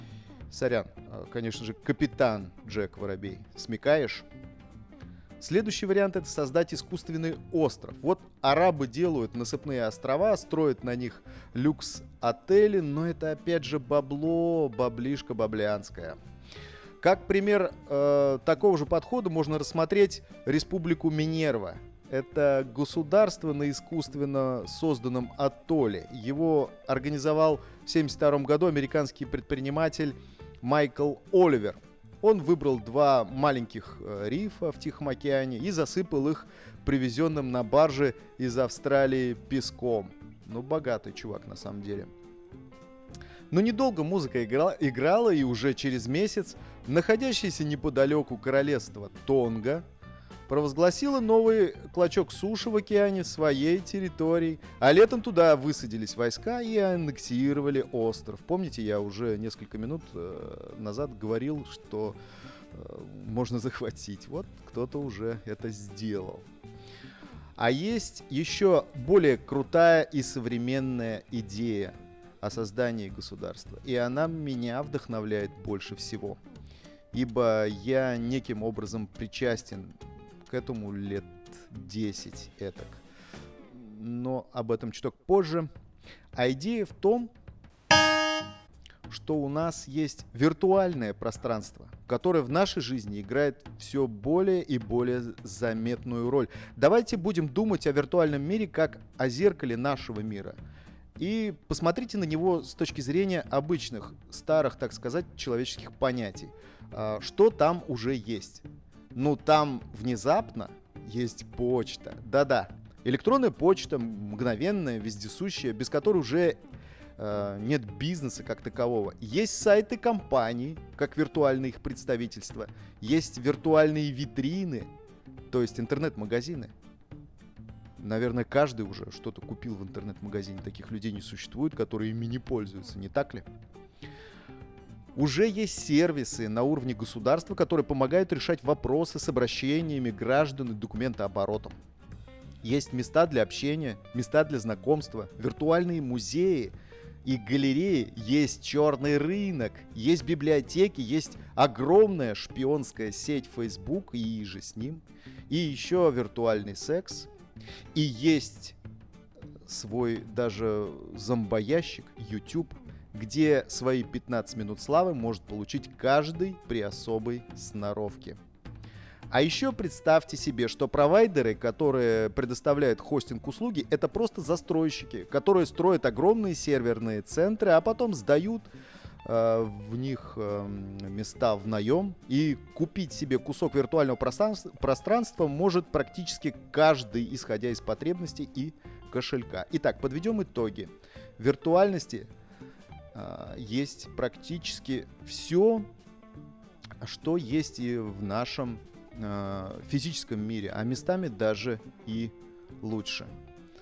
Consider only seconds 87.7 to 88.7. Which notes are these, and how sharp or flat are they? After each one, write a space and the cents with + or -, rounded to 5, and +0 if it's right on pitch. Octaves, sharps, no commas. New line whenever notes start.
D#4 +0 G#5 +0